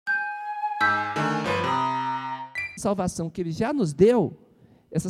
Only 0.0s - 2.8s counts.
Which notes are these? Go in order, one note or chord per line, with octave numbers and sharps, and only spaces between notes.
G#5 G6
G#2 E6 G6 B6
D3 D#3 A3
G1 F3 B4 C#5
C3 A#5 B5 D#6
B6 D7